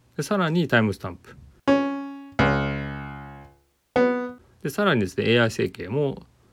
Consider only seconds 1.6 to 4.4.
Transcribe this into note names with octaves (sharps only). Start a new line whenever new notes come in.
C#4
C#2
B3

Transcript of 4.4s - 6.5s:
でさらにですね AI 整形も